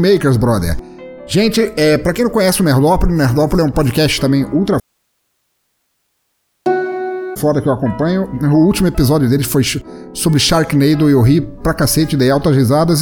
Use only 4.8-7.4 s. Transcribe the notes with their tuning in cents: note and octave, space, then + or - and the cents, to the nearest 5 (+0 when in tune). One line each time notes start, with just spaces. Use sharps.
F#4 +5